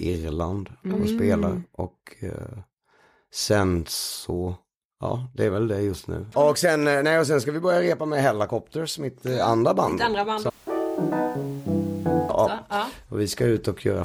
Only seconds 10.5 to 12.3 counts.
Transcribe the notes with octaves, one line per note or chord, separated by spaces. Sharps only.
E4 F#4 G4 A4 D5 D#5
D#3 E3 F#3 D4 D#4
B3 D#4 B4 F#5 A5
C#3
G2 E3
F2 D3 E3 B3 F#5 G#5